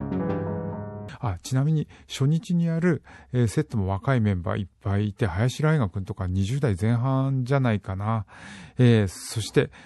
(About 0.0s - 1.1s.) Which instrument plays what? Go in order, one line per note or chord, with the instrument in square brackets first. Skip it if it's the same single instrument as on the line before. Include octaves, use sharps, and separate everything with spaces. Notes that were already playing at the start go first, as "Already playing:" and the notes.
Already playing: [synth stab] C#2 C#3 [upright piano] G#2
[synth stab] F#2 F#3
[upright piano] E3
[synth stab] G2 G3
[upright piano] G#2
G#2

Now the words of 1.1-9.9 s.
あ、ちなみに初日にやる、えー、セットも若いメンバーいっぱいいて、林来学とか20代前半じゃないかな。えー、そして、